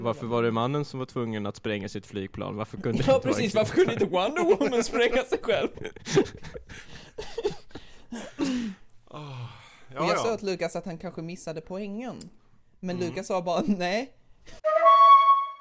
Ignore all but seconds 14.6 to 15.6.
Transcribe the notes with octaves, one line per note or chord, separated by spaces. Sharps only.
D#5
E5
C#6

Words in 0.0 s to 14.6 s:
Varför var det mannen som var tvungen att spränga sitt flygplan? Varför kunde Ja inte precis, varför kunde inte Wonder Woman spränga sig själv? Ja, och jag sa ja. åt Lukas att han kanske missade poängen. Men Mm. Lukas sa bara nej.